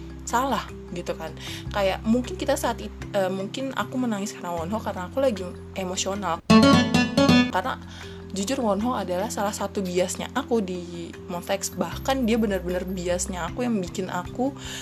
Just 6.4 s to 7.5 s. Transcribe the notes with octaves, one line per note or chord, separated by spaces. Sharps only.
A3
C#4
B3
B3
C#4
B3